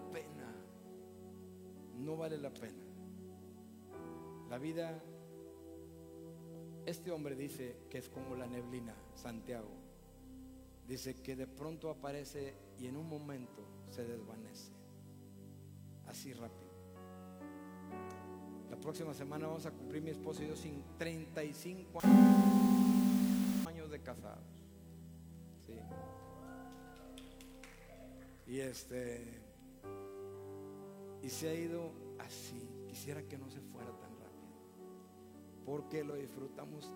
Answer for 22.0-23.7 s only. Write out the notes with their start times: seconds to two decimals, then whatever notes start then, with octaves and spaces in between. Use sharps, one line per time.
22.03 G3 G#3 B3 C4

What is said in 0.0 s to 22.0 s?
pena. No vale la pena. La vida, este hombre dice que es como la neblina, Santiago. Dice que de pronto aparece y en un momento se desvanece. Así rápido. La próxima semana vamos a cumplir mi esposo y yo sin 35